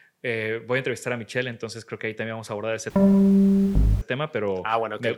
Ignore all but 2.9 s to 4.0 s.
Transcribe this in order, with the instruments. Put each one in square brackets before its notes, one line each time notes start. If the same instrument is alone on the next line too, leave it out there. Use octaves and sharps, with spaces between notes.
[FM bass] G3
G#1